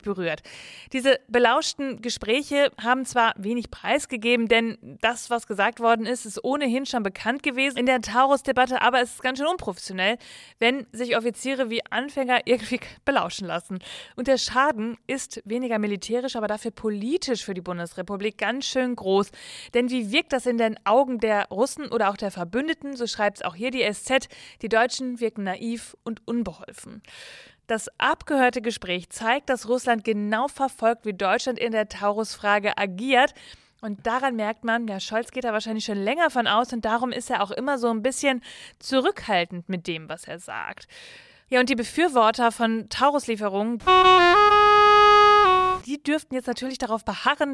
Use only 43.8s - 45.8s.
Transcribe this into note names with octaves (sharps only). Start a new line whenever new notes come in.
F#4
F#4
F4
G#4
G#4
F#4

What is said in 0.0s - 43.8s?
berührt. Diese belauschten Gespräche haben zwar wenig preisgegeben, denn das, was gesagt worden ist, ist ohnehin schon bekannt gewesen in der Taurus-Debatte, aber es ist ganz schön unprofessionell, wenn sich Offiziere wie Anfänger irgendwie belauschen lassen. Und der Schaden ist weniger militärisch, aber dafür politisch für die Bundesrepublik ganz schön groß. Denn wie wirkt das in den Augen der Russen? Oder auch der Verbündeten, so schreibt es auch hier die SZ, die Deutschen wirken naiv und unbeholfen. Das abgehörte Gespräch zeigt, dass Russland genau verfolgt, wie Deutschland in der Taurus-Frage agiert. Und daran merkt man, ja, Scholz geht da wahrscheinlich schon länger von aus und darum ist er auch immer so ein bisschen zurückhaltend mit dem, was er sagt. Ja, und die Befürworter von Taurus-Lieferungen,